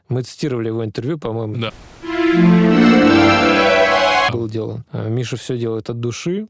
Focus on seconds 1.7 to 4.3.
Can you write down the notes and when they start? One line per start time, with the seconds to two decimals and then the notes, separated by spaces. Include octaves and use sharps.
2.00 E4 F4
2.31 F3 A3
2.66 A3 A#3 D4 C5 F#5 E6
2.98 G2 D4 E4 F5 G5 E6
3.37 B4 C#5 E5 G5
3.78 C#5 F#5 G#5 C6